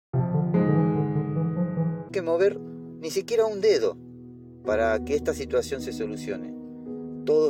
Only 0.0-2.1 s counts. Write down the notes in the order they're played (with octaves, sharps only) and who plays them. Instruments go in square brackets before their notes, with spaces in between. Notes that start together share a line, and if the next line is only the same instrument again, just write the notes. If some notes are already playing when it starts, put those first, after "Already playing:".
[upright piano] F2 F3 [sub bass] C3
[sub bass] D3
[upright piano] G#2 G#3 [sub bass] F3
[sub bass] D3
E3
D3
D3
E3
F3
E3